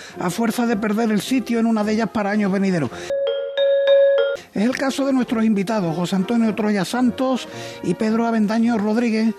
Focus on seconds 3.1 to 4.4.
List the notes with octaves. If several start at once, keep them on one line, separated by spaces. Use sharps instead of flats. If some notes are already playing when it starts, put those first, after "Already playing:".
Already playing: C#5
A#4
C#5
C#5
A#4